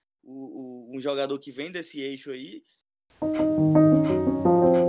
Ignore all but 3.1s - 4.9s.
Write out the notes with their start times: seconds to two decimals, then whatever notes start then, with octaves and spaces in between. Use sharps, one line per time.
3.22 D#4
3.39 D#4
3.58 D#3
3.75 D#4
3.92 C#4
4.09 F#2
4.27 C#4
4.45 F3
4.62 C4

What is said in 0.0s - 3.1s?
O, o um jogador que vem desse eixo aí